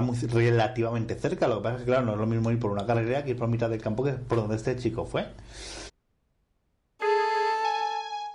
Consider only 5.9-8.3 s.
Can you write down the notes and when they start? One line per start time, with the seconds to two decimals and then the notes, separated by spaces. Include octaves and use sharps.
7.02 G#4 A4
7.65 G#5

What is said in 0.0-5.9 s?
muy relativamente cerca. Lo que pasa es que, claro, no es lo mismo ir por una carretera que ir por mitad del campo que por donde este chico fue.